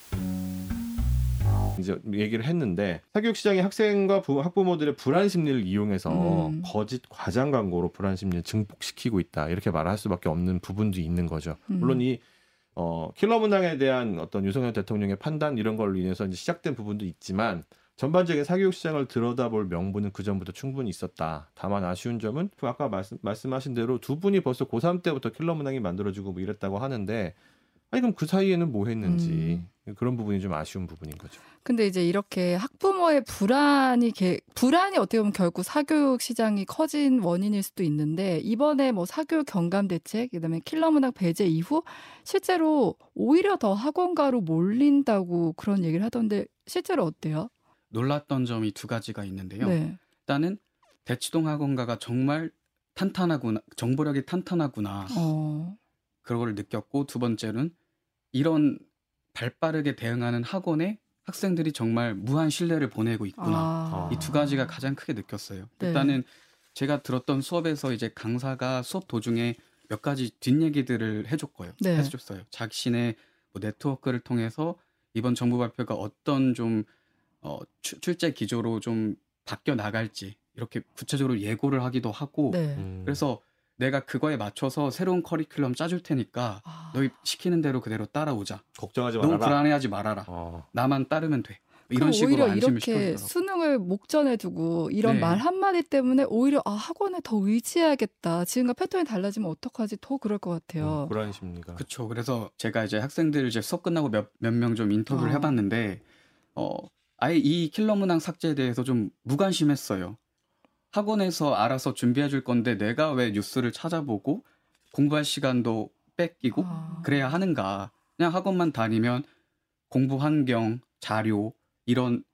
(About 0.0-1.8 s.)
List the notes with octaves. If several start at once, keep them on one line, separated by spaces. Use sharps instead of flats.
F#2
A#3
B1
G1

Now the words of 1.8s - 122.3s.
이제 얘기를 했는데 사교육 시장이 학생과 부- 학부모들의 불안 심리를 이용해서 음. 거짓 과장 광고로 불안 심리를 증폭시키고 있다 이렇게 말할 수밖에 없는 부분도 있는 거죠. 음. 물론 이 어, 킬러 문항에 대한 어떤 윤석열 대통령의 판단 이런 걸로 인해서 이제 시작된 부분도 있지만 전반적인 사교육 시장을 들여다볼 명분은 그 전부터 충분히 있었다. 다만 아쉬운 점은 그 아까 말씀, 말씀하신 대로 두 분이 벌써 고3 때부터 킬러 문항이 만들어지고 뭐 이랬다고 하는데 아니 그럼 그 사이에는 뭐 했는지 그런 부분이 좀 아쉬운 부분인 거죠. 근데 이제 이렇게 학부모의 불안이 개- 불안이 어떻게 보면 결국 사교육 시장이 커진 원인일 수도 있는데 이번에 뭐 사교육 경감 대책 그다음에 킬러 문항 배제 이후 실제로 오히려 더 학원가로 몰린다고 그런 얘기를 하던데 실제로 어때요? 놀랐던 점이 두 가지가 있는데요. 네. 일단은 대치동 학원가가 정말 탄탄하구나, 정보력이 탄탄하구나 어. 그걸 느꼈고 두 번째는 이런 발빠르게 대응하는 학원에 학생들이 정말 무한 신뢰를 보내고 있구나. 아. 이두 가지가 가장 크게 느꼈어요. 네. 일단은 제가 들었던 수업에서 이제 강사가 수업 도중에 몇 가지 뒷얘기들을 해줬고요. 네. 해줬어요. 자신의 뭐 네트워크를 통해서 이번 정부 발표가 어떤 좀 어, 추- 출제 기조로 좀 바뀌어 나갈지 이렇게 구체적으로 예고를 하기도 하고 네. 음. 그래서 내가 그거에 맞춰서 새로운 커리큘럼 짜줄 테니까 아. 너희 시키는 대로 그대로 따라오자. 걱정하지 너무 말아라. 불안해하지 말아라. 어. 나만 따르면 돼. 이런 식으로 오히려 안심을 이렇게 시켜주더라고요. 수능을 목전에 두고 이런 네. 말 한마디 때문에 오히려 아 학원에 더 의지해야겠다. 지금과 패턴이 달라지면 어떡하지? 더 그럴 것 같아요. 음, 불안 심리가. 그렇죠. 그래서 제가 이제 학생들 이제 수업 끝나고 몇몇명좀 인터뷰를 어. 해봤는데 어 아예 이 킬러 문항 삭제에 대해서 좀 무관심했어요. 학원에서 알아서 준비해 줄 건데 내가 왜 뉴스를 찾아보고 공부할 시간도 뺏기고 아. 그래야 하는가? 그냥 학원만 다니면 공부 환경, 자료 이런